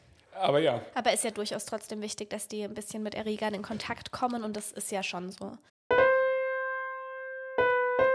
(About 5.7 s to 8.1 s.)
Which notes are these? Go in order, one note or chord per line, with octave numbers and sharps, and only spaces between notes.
B4
C5
B4
C5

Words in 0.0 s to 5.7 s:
aber ja. Aber ist ja durchaus trotzdem wichtig, dass die ein bisschen mit Erregern in Kontakt kommen und das ist ja schon so.